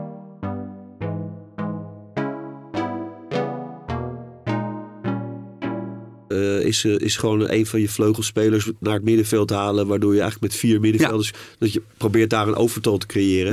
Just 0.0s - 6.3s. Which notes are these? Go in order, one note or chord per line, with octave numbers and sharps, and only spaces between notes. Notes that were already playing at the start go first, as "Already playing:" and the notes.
Already playing: D#3 G3 A#3
G2 G3 B3
G#2 E3 G#3
G#2 E3 G#3
C#3 G#3 C#4 E4
G#2 G3 B3 E4
C#3 E3 G3 B3
E2 B2 A#3
A#2 G#3 D#4
A#2 G3 C#4
A#2 G3 C#4 E4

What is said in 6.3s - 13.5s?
eh, is, is gewoon een van je vleugelspelers naar het middenveld halen, waardoor je eigenlijk met vier middenvelders, dat je probeert daar een overtal te creëren.